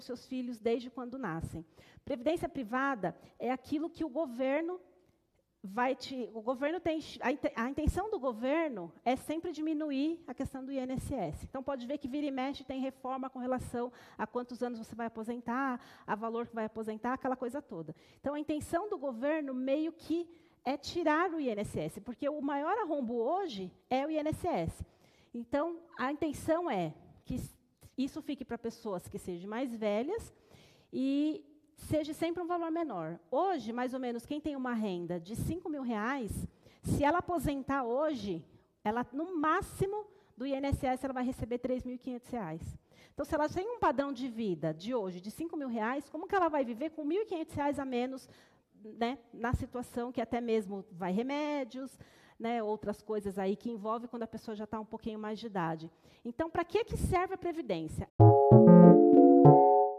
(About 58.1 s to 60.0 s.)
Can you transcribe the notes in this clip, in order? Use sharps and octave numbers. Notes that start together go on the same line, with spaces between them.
A2 G#4 C#5 F5 G#5
B2 A3 F4 G#4 C#5
F3
D4 F4 A4 F5
C#4 F4 B4 F5
D3 G#4 C#5 F#5 A5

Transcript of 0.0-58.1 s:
seus filhos desde quando nascem. Previdência privada é aquilo que o governo vai te. O governo tem. A, intenção do governo é sempre diminuir a questão do INSS. Então, pode ver que vira e mexe tem reforma com relação a quantos anos você vai aposentar, a valor que vai aposentar, aquela coisa toda. Então, a intenção do governo meio que é tirar o INSS, porque o maior arrombo hoje é o INSS. Então, a intenção é que isso fique para pessoas que sejam mais velhas e seja sempre um valor menor. Hoje, mais ou menos, quem tem uma renda de 5 mil reais, se ela aposentar hoje, ela, no máximo do INSS, ela vai receber 3.500 reais. Então, se ela tem um padrão de vida de hoje de 5 mil reais, como que ela vai viver com 1.500 reais a menos né, na situação que até mesmo vai remédios, né, outras coisas aí que envolve quando a pessoa já está um pouquinho mais de idade. Então, para que, que serve a Previdência?